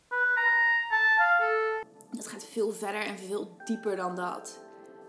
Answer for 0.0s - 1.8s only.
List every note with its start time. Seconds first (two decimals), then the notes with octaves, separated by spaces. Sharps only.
0.12 B4
0.37 A#5
0.92 A5
1.20 F5
1.41 A4